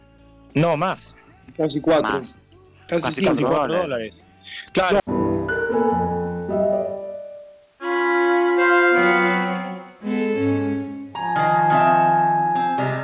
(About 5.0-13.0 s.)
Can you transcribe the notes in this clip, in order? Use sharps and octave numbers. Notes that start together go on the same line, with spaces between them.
C2 G2 E3 B3
A#4 F#6
A#3 B3 A4 B4 G#5
F2
G3 D#5 E5
D5
C#4 F4 B5
C5 F5
F#3 B3 C4
G#3 B3 A4
G#2 C#4
F3 G#5 A#5
D#3 C5
D#3 C4 E5
C4
C3 G3 G#3